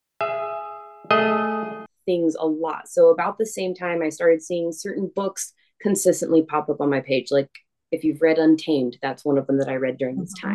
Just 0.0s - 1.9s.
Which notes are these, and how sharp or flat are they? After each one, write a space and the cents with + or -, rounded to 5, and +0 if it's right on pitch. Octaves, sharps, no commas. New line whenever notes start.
G#4 +0 E5 +20
A3 -10 G#4 +0 D#5 +10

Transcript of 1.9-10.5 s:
things a lot. So, about the same time, I started seeing certain books consistently pop up on my page. Like, if you've read Untamed, that's one of them that I read during this mm-hmm.